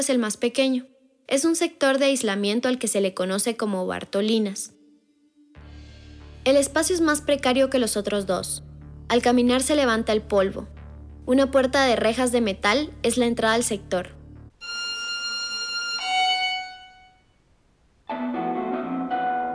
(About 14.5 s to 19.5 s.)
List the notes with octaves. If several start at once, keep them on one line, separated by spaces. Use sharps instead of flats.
F6
F#5
B3 D5 E5 A5
E3 F3 A3 B3 F#4
B1 F2 B2 A3 F4 F#4
C#4 D#4 E4 G4 D#5 E5
A#2 F3 B3 C4
E2 C#4 F4 B4 F#5